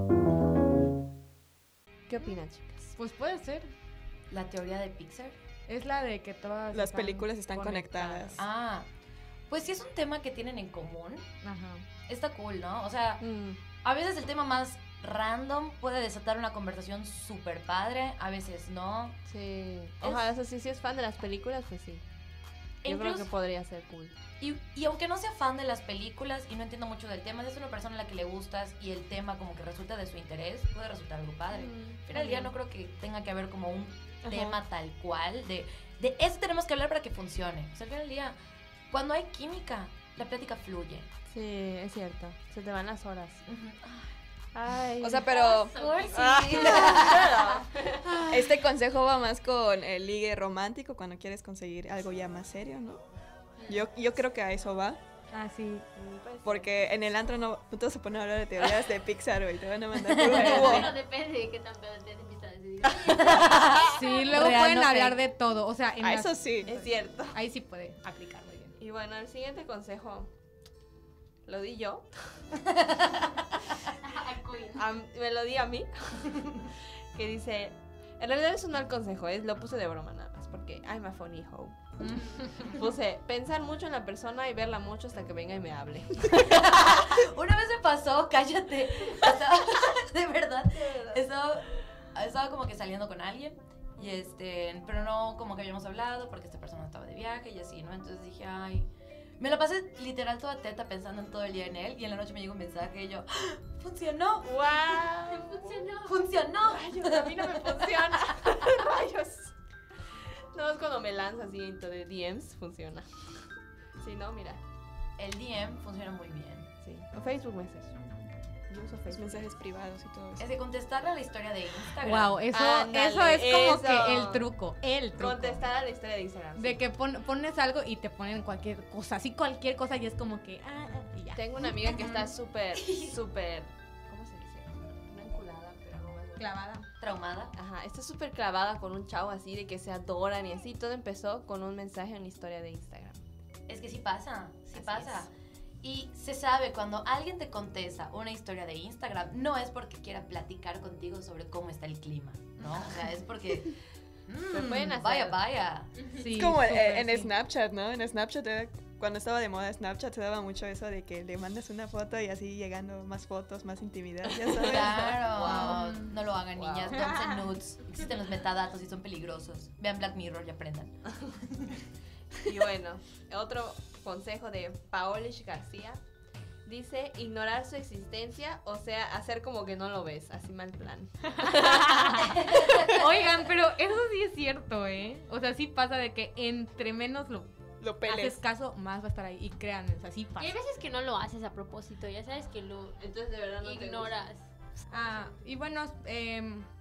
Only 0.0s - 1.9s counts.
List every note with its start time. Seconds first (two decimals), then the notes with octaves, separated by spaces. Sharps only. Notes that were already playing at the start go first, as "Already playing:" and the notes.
Already playing: G2
0.09 E2 F4
0.25 E3 E4
0.41 E2 D4
0.55 E2 C#4
0.72 C#3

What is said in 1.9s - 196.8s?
¿Qué opinan, chicas? Pues puede ser. La teoría de Pixar. Es la de que todas Las están películas están conectadas. Ah, pues si es un tema que tienen en común, Ajá. está cool, ¿no? O sea, Mm, A veces el tema más random puede desatar una conversación súper padre, a veces no. sí. Ojalá, eso sí, si es fan de las películas, pues sí. Yo creo Incluso- que podría ser cool. Y, y aunque no sea fan de las películas y no entiendo mucho del tema, si es una persona a la que le gustas y el tema como que resulta de su interés, puede resultar algo padre. Mm, Al final del día no creo que tenga que haber como un Ajá. tema tal cual de, de eso tenemos que hablar para que funcione. O sea, al final del día, cuando hay química, la plática fluye. Sí, es cierto. Se te van las horas. Ujú. Ay. O sea, pero Cursi. este consejo va más con el ligue romántico cuando quieres conseguir algo ya más serio, ¿no? Yo, yo creo que a eso va. Ah, sí. Pues, Porque en el antro no, no te vas a poner a hablar de teorías de Pixar, güey. Te van a mandar por un Bueno, depende de qué tan pedo te. Sí, luego Real, pueden no hablar de todo. O sea, en Ah, las- eso sí. Es cierto. ahí sí puede aplicar muy bien. Y bueno, el siguiente consejo lo di yo. A- me lo di a mí. que dice, en realidad es un mal consejo, es lo puse de broma nada más, porque I'm a funny hoe. puse, pensar mucho en la persona y verla mucho hasta que venga y me hable. Una vez me pasó, cállate. Estaba, de verdad. Estaba, estaba como que saliendo con alguien. Y este, pero no como que habíamos hablado porque esta persona estaba de viaje y así, ¿no? Entonces dije, ay. Me la pasé literal toda teta pensando en todo el día en él. Y en la noche me llegó un mensaje y yo, ¡Ah! ¡funcionó! ¡Wow! Funcionó. ¡Funcionó! Rayos, a mí no me funciona. Rayos. No, es cuando me lanzas así de DMs, funciona. Si no, mira. El DM funciona muy bien. Sí. O Facebook Message. Uso Facebook. mensajes privados y todo eso. Es de contestarle a la historia de Instagram. Wow, eso, Ándale, eso es como eso. que el truco. El truco. Contestar a la historia de Instagram. De que pon- pones algo y te ponen cualquier cosa. Así cualquier cosa y es como que. Ah, ah, y ya. Tengo una amiga que está súper, súper. ¿Cómo se dice? No enculada, pero algo más. Clavada. Traumada. Ajá, está súper clavada con un chavo así de que se adoran y así. Todo empezó con un mensaje en la historia de Instagram. Es que sí pasa, sí Así pasa. Y se sabe cuando alguien te contesta una historia de Instagram, no es porque quiera platicar contigo sobre cómo está el clima, ¿no? O sea, es porque... Mm, pueden hacer. Vaya, vaya. Sí, Es como eh, en sí. Snapchat, ¿no? En Snapchat, era- cuando estaba de moda Snapchat, se daba mucho eso de que le mandas una foto y así llegando más fotos, más intimidad, ya sabes. Claro. No lo hagan, Wow. niñas. Send nudes. Existen los metadatos y son peligrosos. Vean Black Mirror y aprendan. Y bueno, otro consejo de Paolish García Dice ignorar su existencia, o sea, hacer como que no lo ves, así mal plan. Oigan, pero eso sí es cierto, ¿eh? O sea, sí pasa de que entre menos lo Lo haces peles. caso, más va a estar ahí. Y créanme, o sea, sí Y pasa. hay veces que no lo haces a propósito, ya sabes que lo Entonces de verdad no te ignoras. Ah, y bueno, em,